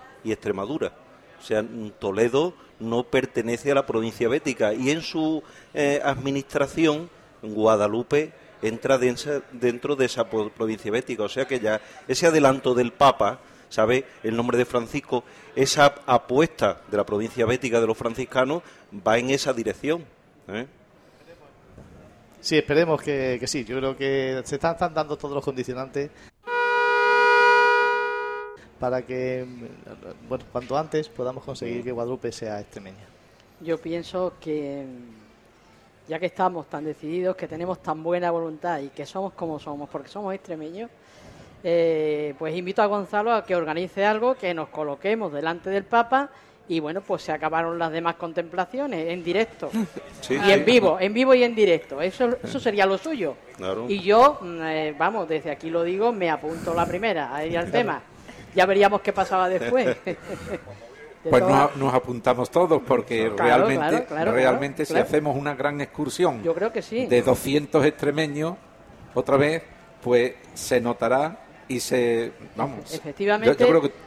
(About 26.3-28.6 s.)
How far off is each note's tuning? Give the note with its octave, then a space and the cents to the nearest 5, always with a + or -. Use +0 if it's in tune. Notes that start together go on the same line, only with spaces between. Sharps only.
G#4 +0 B4 -40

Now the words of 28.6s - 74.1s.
para que, bueno, cuanto antes podamos conseguir que Guadalupe sea extremeña. Yo pienso que ya que estamos tan decididos, que tenemos tan buena voluntad y que somos como somos, porque somos extremeños, eh, pues invito a Gonzalo a que organice algo, que nos coloquemos delante del Papa y bueno, pues se acabaron las demás contemplaciones en directo Sí, y sí. en vivo, en vivo y en directo. Eso, eso sería lo suyo. Claro. Y yo, mm, eh, vamos, desde aquí lo digo, me apunto la primera, ahí al tema. Ya veríamos qué pasaba después. De Pues nos, nos apuntamos todos porque Claro, realmente, claro, realmente si hacemos una gran excursión Yo creo que sí. de 200 extremeños, otra vez, pues se notará y se... Vamos, Efectivamente. yo, yo creo que